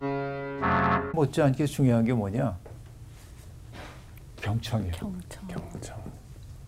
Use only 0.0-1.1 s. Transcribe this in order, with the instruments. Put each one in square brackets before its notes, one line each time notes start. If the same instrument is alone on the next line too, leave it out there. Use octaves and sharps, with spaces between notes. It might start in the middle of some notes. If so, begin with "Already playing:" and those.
Already playing: [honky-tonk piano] C#3
[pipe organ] F2 C3 F#3 A3